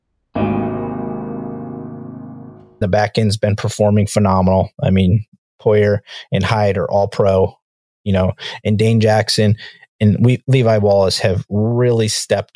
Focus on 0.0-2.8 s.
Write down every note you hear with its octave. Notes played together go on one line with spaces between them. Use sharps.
G#1 D2 C3 D#3 A#3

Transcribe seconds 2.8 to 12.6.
the back end's been performing phenomenal. I mean, Poyer and Hyde are all pro, you know, and Dane Jackson and we, Levi Wallace have really stepped